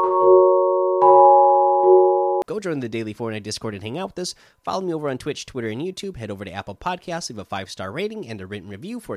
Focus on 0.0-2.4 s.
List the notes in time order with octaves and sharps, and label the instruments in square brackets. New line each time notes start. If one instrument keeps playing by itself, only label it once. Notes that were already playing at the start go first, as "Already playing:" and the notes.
Already playing: [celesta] F#4 A#4 C#5 A#5 C#6
F#4 A#4 C#5
F#4 A#4 C#5 G#5 B5
F#4 A#4 C#5